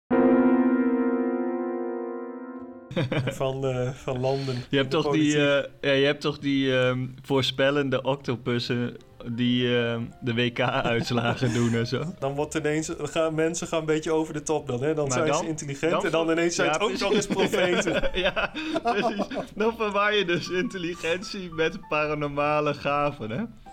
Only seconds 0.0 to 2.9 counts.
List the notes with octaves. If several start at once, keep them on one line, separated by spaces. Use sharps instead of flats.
B3 C4 E4 F4 A#4 C5